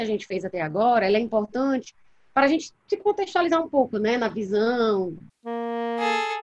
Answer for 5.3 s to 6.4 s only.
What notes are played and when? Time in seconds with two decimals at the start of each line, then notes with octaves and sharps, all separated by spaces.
5.46 A#3
5.99 G#4 A4